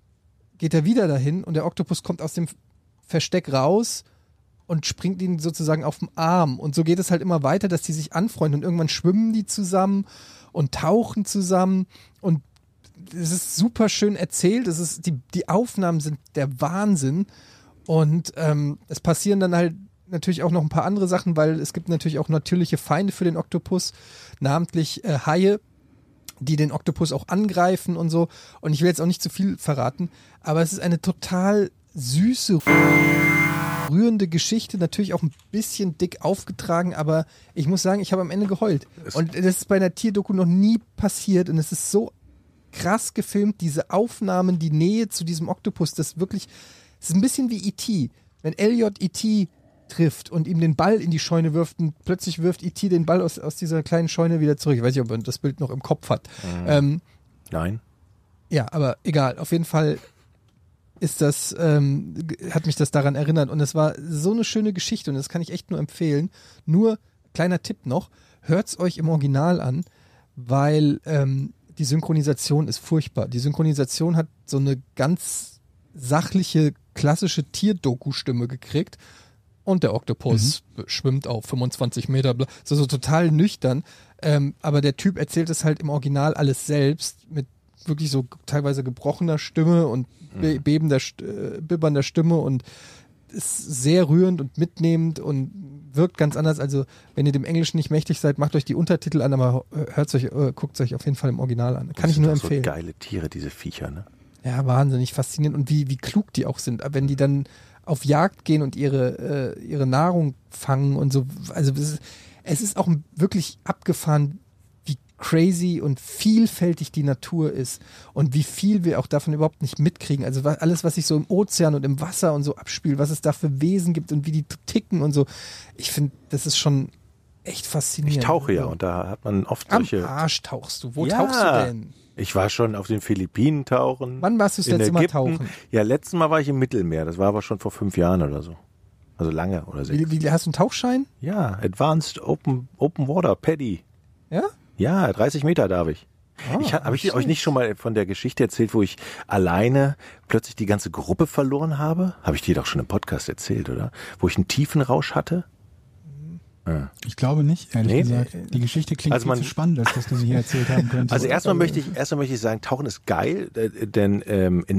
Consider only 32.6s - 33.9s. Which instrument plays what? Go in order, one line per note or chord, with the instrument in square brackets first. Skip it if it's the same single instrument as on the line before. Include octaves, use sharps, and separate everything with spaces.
[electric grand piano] G2 D3 E3 [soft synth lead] C7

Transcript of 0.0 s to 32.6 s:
geht er wieder dahin und der Oktopus kommt aus dem Versteck raus und springt ihn sozusagen auf den Arm. Und so geht es halt immer weiter, dass die sich anfreunden und irgendwann schwimmen die zusammen und tauchen zusammen und es ist super schön erzählt. Es ist, die, die Aufnahmen sind der Wahnsinn. Und ähm, es passieren dann halt natürlich auch noch ein paar andere Sachen, weil es gibt natürlich auch natürliche Feinde für den Oktopus, namentlich äh, Haie, die den Oktopus auch angreifen und so. Und ich will jetzt auch nicht zu viel verraten, aber es ist eine total süße,